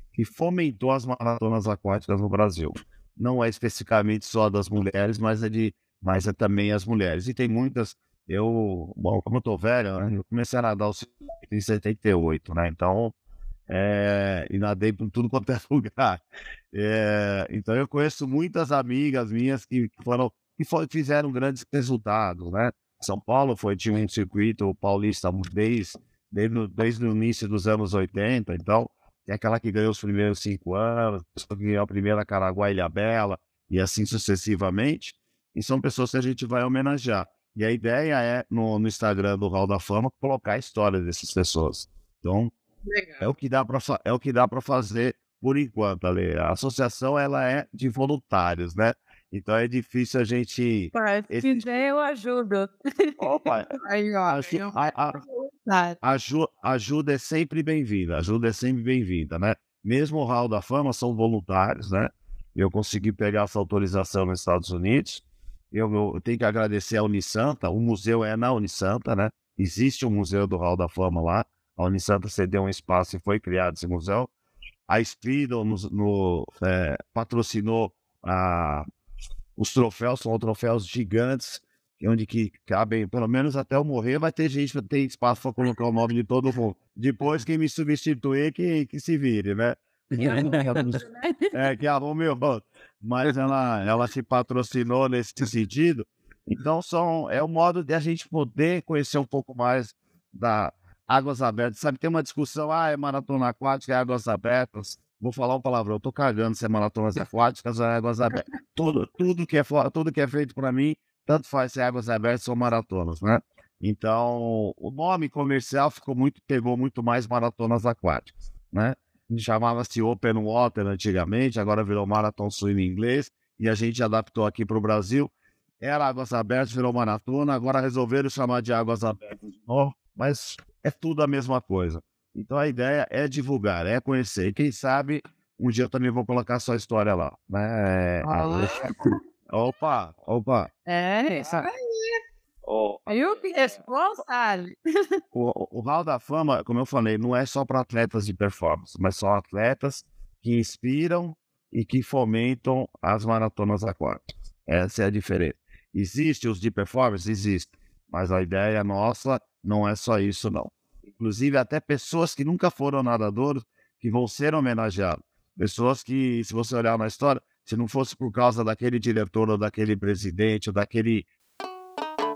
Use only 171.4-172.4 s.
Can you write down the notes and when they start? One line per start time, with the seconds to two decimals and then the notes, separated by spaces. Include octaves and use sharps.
171.60 F#4 G4
171.98 D4 D#4
172.18 D3 A3 B5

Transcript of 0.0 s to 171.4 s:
que fomentou as maratonas aquáticas no Brasil. Não é especificamente só das mulheres, mas é, de, mas é também as mulheres. E tem muitas. Eu, bom, como eu tô velho, né, eu comecei a nadar em 78, né? Então, é, e nadei por tudo quanto é lugar. É, então, eu conheço muitas amigas minhas que foram que foi, fizeram grandes resultados, né? São Paulo foi tinha um circuito paulista desde, desde, desde o início dos anos 80, então tem aquela que ganhou os primeiros cinco anos, que ganhou a primeira Caraguá Ilha Bela, e assim sucessivamente. E são pessoas que a gente vai homenagear. E a ideia é, no, no Instagram do Hall da Fama, colocar a história dessas pessoas. Então, Legal. é o que dá para é o que dá para fazer por enquanto, Ale. A associação ela é de voluntários, né? Então é difícil a gente. Pai, se esse... quiser, eu ajudo. Opa! Aí, ó, a, a, ajuda, ajuda é sempre bem-vinda. Ajuda é sempre bem-vinda, né? Mesmo o Hall da Fama são voluntários, né? Eu consegui pegar essa autorização nos Estados Unidos. Eu, eu tenho que agradecer a Unisanta. O museu é na Unisanta, né? Existe um museu do Hall da Fama lá. A Unisanta cedeu um espaço e foi criado esse museu. A Speedo no, no é, patrocinou a os troféus são troféus gigantes, onde que cabem, pelo menos até eu morrer, vai ter gente, tem espaço para colocar o nome de todo mundo. Depois, quem me substituir, que, que se vire, né? é, que arrume o Mas ela, ela se patrocinou nesse sentido. Então, são, é o modo de a gente poder conhecer um pouco mais da Águas Abertas. Sabe, tem uma discussão, ah, é maratona aquática, é Águas Abertas. Vou falar um palavrão, eu tô cagando se é maratonas aquáticas ou é águas abertas. Tudo, tudo, que é, tudo que é feito para mim, tanto faz se é águas abertas ou maratonas, né? Então, o nome comercial ficou muito, pegou muito mais maratonas aquáticas, né? Chamava-se Open Water antigamente, agora virou Marathon Swim em inglês, e a gente adaptou aqui para o Brasil. Era Águas Abertas, virou maratona, agora resolveram chamar de Águas Abertas de novo, mas é tudo a mesma coisa. Então a ideia é divulgar, é conhecer. E quem sabe um dia eu também vou colocar sua história lá. Né? Opa, opa. É, isso que responsável. O, o Hall da Fama, como eu falei, não é só para atletas de performance, mas só atletas que inspiram e que fomentam as maratonas aquáticas. Essa é a diferença. Existe os de performance? Existe. Mas a ideia nossa não é só isso, não inclusive até pessoas que nunca foram nadadores que vão ser homenageados. Pessoas que, se você olhar na história, se não fosse por causa daquele diretor ou daquele presidente ou daquele